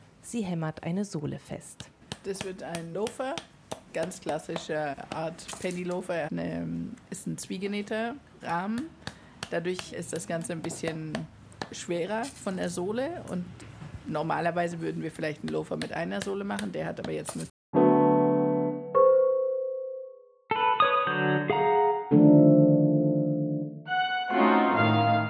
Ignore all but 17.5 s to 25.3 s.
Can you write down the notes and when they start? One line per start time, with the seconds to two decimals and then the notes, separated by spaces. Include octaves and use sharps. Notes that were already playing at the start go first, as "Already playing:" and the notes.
17.73 D3 F#3 A3 B3
18.94 G#4 B4 C5 C#6
20.51 A4 B4
20.80 B4 C#5 D#6
21.07 D3 F#3 G6
21.50 G#4 F5 F#5 A#5
22.11 D3 D#3 F3 A3 D4 A4
23.88 F#5 F#6
24.32 A3 C4 C#4 D#4 F4 F#4
24.75 A2 D#3 F5